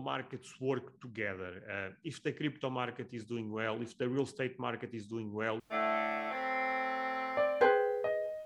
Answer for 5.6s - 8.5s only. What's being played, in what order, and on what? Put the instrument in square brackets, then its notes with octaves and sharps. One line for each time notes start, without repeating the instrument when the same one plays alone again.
[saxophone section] A2 D3 A3
F#3 A3 C4
[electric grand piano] D5
[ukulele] G#4 B4 C5 [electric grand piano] G5
[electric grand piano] D#5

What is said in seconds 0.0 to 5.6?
markets work together. Uh, if the crypto market is doing well, if the real estate market is doing well,